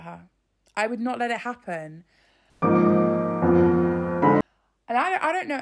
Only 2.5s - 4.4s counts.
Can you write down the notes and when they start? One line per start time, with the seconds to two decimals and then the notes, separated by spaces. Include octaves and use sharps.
2.62 G#2 F3 A#3 D#4 D6
3.42 F2 F3 B3 F4
4.22 D3 G#3 D#4 B5